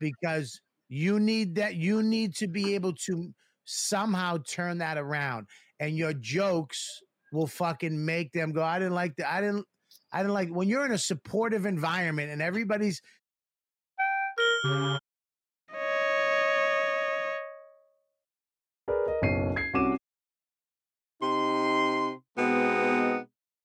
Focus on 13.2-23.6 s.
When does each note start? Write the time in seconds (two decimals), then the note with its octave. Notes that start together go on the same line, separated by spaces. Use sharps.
13.99 G5
14.38 A#4 F6 G7
14.64 C#3 G4
15.75 C#5 D#5
18.88 G#4 A#4 B4 D5
19.06 A#4 D#5
19.22 F#1 B1 C#5 C7 D#7
19.56 G#6 C7
19.73 C2 C#4 F#4 D6 D#7 E7
21.21 C3 D#4 C6
22.37 B2 G#3 B3 C4 D#4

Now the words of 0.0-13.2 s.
because you need that. You need to be able to somehow turn that around, and your jokes will fucking make them go. I didn't like that. I didn't. I didn't like when you're in a supportive environment and everybody's